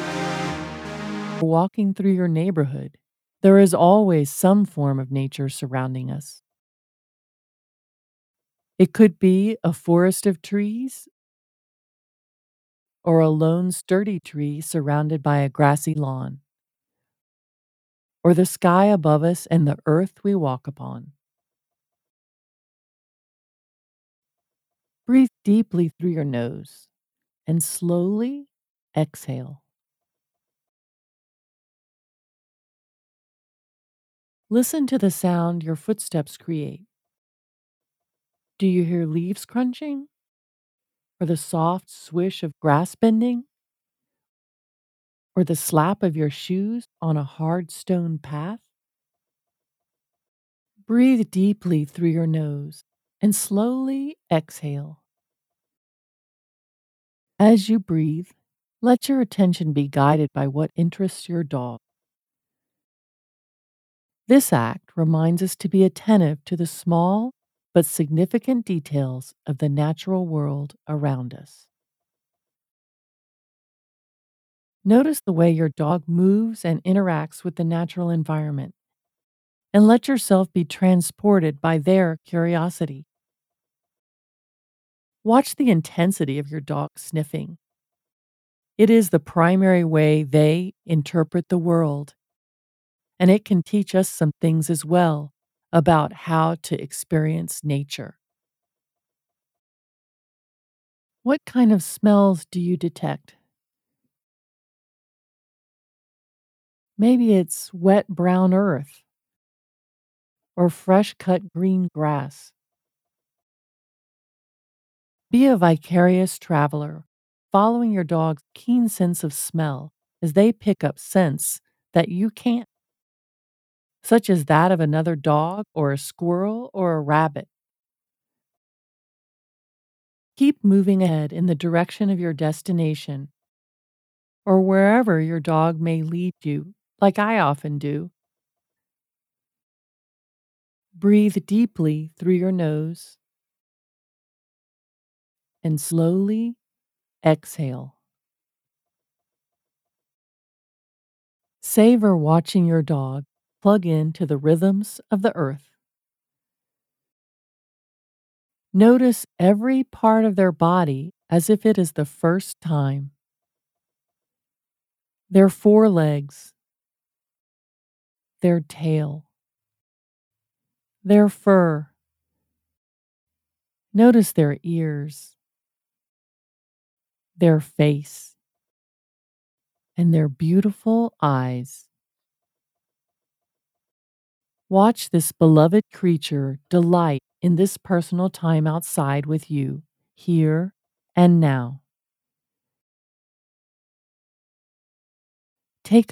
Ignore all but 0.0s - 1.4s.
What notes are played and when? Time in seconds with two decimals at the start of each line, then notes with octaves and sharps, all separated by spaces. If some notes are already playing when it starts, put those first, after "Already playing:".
Already playing: F2 D3 F3 D#4 F4 G4
0.10 C4
0.48 D#2 D#3
0.85 G#3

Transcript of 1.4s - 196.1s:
walking through your neighborhood, there is always some form of nature surrounding us. It could be a forest of trees or a lone sturdy tree surrounded by a grassy lawn, or the sky above us and the earth we walk upon. Breathe deeply through your nose and slowly exhale. Listen to the sound your footsteps create. Do you hear leaves crunching? Or the soft swish of grass bending? Or the slap of your shoes on a hard stone path? Breathe deeply through your nose and slowly exhale. As you breathe, let your attention be guided by what interests your dog. This act reminds us to be attentive to the small but significant details of the natural world around us. Notice the way your dog moves and interacts with the natural environment, and let yourself be transported by their curiosity. Watch the intensity of your dog sniffing. It is the primary way they interpret the world and it can teach us some things as well about how to experience nature. What kind of smells do you detect? Maybe it's wet brown earth or fresh cut green grass. Be a vicarious traveler, following your dog's keen sense of smell as they pick up scents that you can't. Such as that of another dog or a squirrel or a rabbit. Keep moving ahead in the direction of your destination or wherever your dog may lead you, like I often do. Breathe deeply through your nose and slowly exhale. Savor watching your dog plug into the rhythms of the earth. Notice every part of their body as if it is the first time. Their forelegs, their tail, their fur. Notice their ears, their face, and their beautiful eyes. Watch this beloved creature delight in this personal time outside with you, here and now. Take